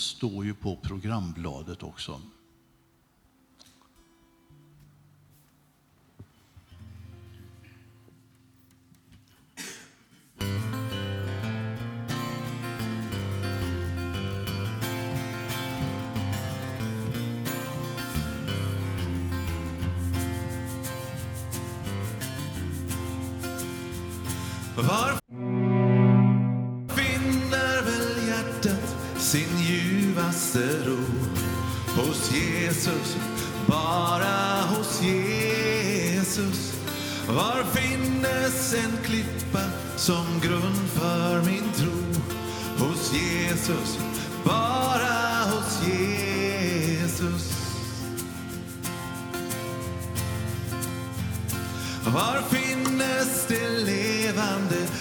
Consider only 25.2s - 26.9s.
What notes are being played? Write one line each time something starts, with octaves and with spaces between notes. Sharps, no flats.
B2 G3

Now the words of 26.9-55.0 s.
finner väl hjärtat sin ljuvaste ro? Hos Jesus, bara hos Jesus. Var finnes en klippa som grund för min tro? Hos Jesus, bara hos Jesus. Var finnes det levande